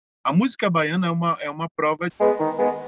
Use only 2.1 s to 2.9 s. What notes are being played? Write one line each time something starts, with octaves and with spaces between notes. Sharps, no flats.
G#3 B3
D#3
G#3 B3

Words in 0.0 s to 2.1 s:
A música baiana é uma é uma prova